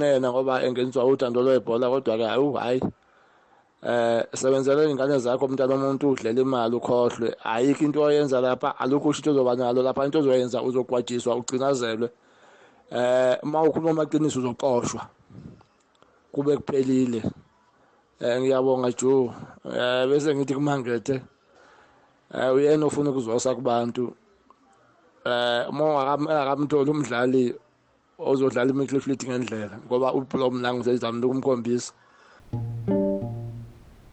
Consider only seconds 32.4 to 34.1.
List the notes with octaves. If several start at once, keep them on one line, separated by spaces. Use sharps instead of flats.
A#2
G3 D4
A#2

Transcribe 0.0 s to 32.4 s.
yena ngoba engeniswa uthando lwebhola kodwa ke hayi hayi eh sebenzela ingane zakho umntana omuntu udlela imali ukhohlwe. Ayikho into oyenza lapha alukho usho into ozoba nalo lapha. Into ozoyenza uzogwatshiswa ugcinazelwe. Eh uma ukhuluma amaqiniso uzoxoshwa kube kuphelile. Eh ngiyabonga Joe. Eh bese ngithi kumangethe eh uyena ofuna ukuzosa kubantu. Eh uma ungakamtholi umdlali ozodlala imiclifleet ngendlela ngoba uPlom la ngisezama ukumkhombisa